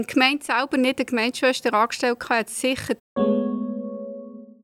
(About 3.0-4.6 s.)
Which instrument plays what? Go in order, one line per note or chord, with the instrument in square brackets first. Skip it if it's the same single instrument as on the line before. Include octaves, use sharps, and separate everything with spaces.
[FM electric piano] G#3 A3 B3 C#5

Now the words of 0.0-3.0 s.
die Gemeinde selber nicht eine Gemeindeschwester angestellt hatte, hat es sicher